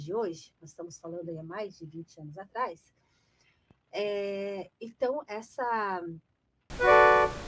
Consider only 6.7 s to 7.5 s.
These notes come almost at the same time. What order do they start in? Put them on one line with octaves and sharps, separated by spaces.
B4 F#4 D5 A4